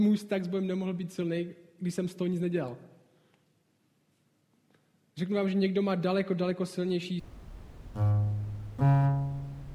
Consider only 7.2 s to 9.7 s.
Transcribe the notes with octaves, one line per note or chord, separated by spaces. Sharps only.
G#2
C#3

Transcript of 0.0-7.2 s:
můj vztah s Bohem nemohl být silný, když jsem z toho nic nedělal. Řeknu vám, že někdo má daleko, daleko silnější